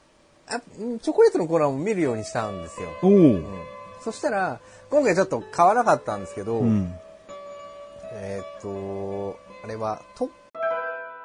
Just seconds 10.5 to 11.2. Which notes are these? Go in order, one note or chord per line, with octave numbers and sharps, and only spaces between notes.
E5
G5
B4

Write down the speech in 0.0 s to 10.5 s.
あうんチョコレートのコーナーも見るようにしたんですよ。おお。うん。そしたら、今回ちょっと買わなかったんですけど、うん。えーっと、あれはトッ